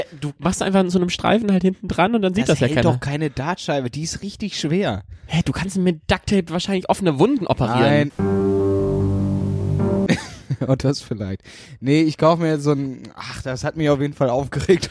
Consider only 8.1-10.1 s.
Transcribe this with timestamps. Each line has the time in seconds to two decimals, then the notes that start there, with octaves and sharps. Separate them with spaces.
8.19 G2 G3
8.40 G2
8.59 G2
8.79 G1
9.00 G2
9.19 G1
9.40 G1
9.59 G1
9.79 A#2 G3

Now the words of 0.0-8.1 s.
Ja, du machst einfach so einem Streifen halt hinten dran und dann sieht das, ja hält keiner. doch keine Dartscheibe, die ist richtig schwer. Hä, du kannst mit Ducktape wahrscheinlich offene Wunden operieren.